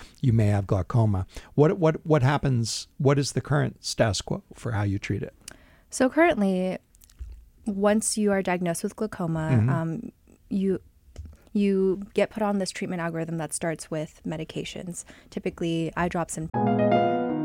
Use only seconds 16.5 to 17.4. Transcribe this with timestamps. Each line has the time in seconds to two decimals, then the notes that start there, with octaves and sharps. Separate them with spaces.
16.53 A#2 G#3 B3 G#5
16.67 F5
16.79 D#5
16.91 F3 B3 F5
17.29 D#3